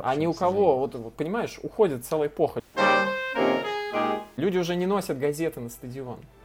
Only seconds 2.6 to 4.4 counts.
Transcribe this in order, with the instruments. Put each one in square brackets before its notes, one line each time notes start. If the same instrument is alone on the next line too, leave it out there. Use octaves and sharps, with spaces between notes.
[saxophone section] D#2 C#3 G3 [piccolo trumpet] C5
[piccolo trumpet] C5
[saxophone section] F2 C3 D#3 A#3 C#4 [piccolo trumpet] A#4
[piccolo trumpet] G#4
[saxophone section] A#2 G#3 D#4 G4 [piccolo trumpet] G#4